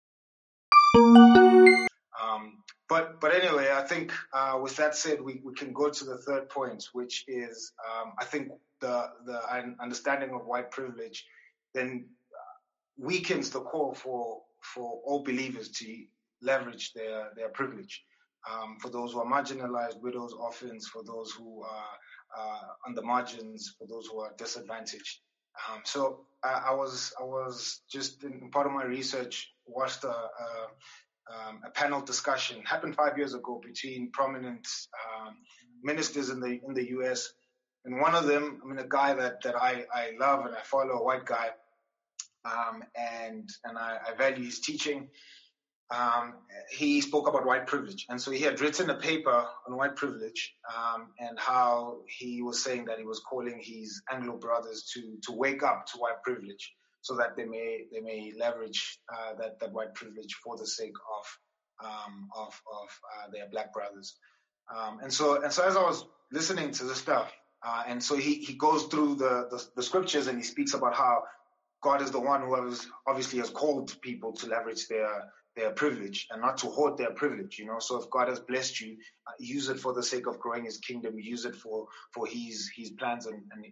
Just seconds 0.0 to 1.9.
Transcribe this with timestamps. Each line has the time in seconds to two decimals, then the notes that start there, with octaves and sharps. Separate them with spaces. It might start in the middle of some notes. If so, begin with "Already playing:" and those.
0.72 D6
0.94 A#3
1.15 F#5
1.35 F#4
1.66 C7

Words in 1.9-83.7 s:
Um, but but anyway, I think uh, with that said, we, we can go to the third point, which is um, I think the the understanding of white privilege then uh, weakens the call for for all believers to leverage their their privilege. Um, for those who are marginalized, widows, orphans, for those who are uh, on the margins, for those who are disadvantaged. Um, so I, I, was I was just in part of my research watched a, a, um, a panel discussion happened five years ago between prominent um, ministers in the in the U.S. And one of them, I mean, a guy that that I I love and I follow, a white guy, um, and and I, I, value his teaching. Um, he spoke about white privilege, and so he had written a paper on white privilege um, and how he was saying that he was calling his Anglo brothers to to wake up to white privilege so that they may they may leverage uh, that that white privilege for the sake of um, of of uh, their black brothers. Um, and so and so as I was listening to the stuff, uh, and so he he goes through the, the, the scriptures and he speaks about how God is the one who has obviously has called people to leverage their their privilege and not to hoard their privilege, you know. So if God has blessed you, uh, use it for the sake of growing His kingdom. Use it for for His His plans and and,